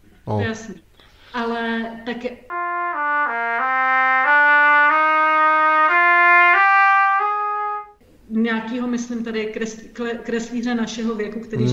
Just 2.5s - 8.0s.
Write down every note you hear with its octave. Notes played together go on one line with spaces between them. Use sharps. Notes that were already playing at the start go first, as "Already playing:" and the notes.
Already playing: F4
D4
A#3
C4
D4
D#4
F4
G4
G#4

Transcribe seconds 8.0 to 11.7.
nějakýho, myslím tady kres, kreslíře našeho věku, který hmm.